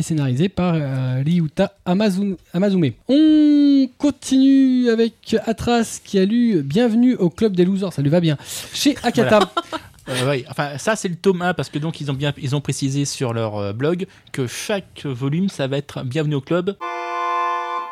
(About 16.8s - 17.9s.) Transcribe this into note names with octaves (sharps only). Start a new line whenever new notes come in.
F4 B4 A5 C6 D6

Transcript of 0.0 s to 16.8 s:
scénarisé par euh, Ryuta Amazume. On continue avec Atras qui a lu Bienvenue au club des losers, ça lui va bien, chez Akata. Euh, ouais, enfin, ça c'est le tome 1 parce que donc ils ont bien ils ont précisé sur leur euh, blog que chaque volume ça va être bienvenue au club